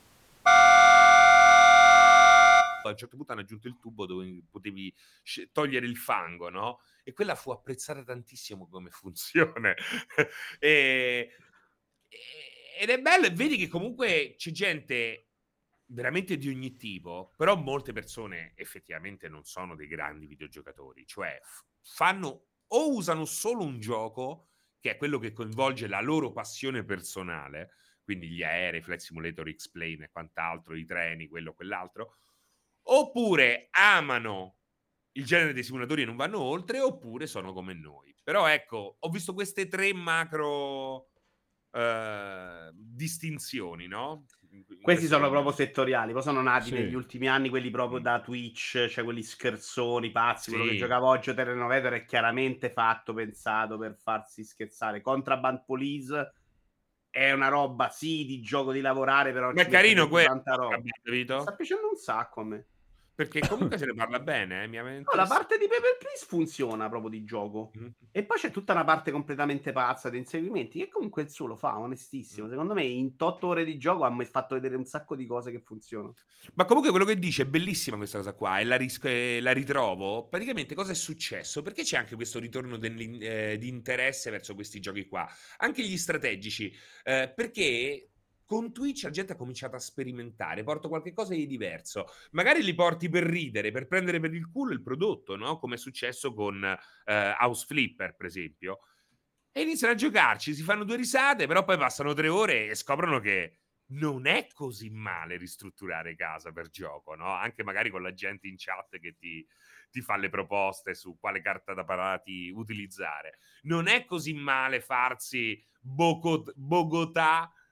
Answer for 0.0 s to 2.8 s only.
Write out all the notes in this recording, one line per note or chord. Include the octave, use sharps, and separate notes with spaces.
F5 F#5 D6